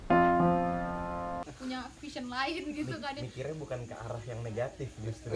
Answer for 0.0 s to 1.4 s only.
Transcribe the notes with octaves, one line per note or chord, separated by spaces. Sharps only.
F2 F4
F3